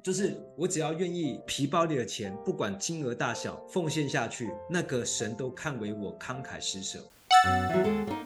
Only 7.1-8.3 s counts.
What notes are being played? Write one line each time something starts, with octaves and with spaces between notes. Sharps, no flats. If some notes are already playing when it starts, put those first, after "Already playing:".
F#5 E6 A6
F#2 B3
E3 F#3
D#2 G#3 A4
A#3 D#4